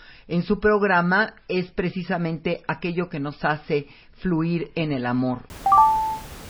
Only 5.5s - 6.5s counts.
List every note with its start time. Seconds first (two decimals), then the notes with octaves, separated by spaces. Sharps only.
5.66 G5
5.72 D6
5.78 A5